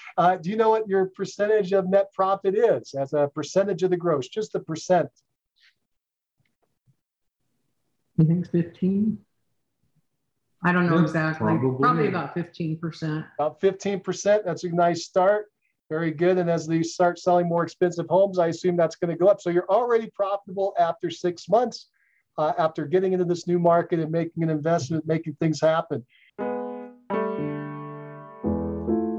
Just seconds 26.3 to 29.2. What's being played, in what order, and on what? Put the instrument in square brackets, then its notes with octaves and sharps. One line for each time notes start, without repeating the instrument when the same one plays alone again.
[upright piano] G#3 B3
G3 A3
[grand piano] D3
E2 G#3 B3
A3 E4 F4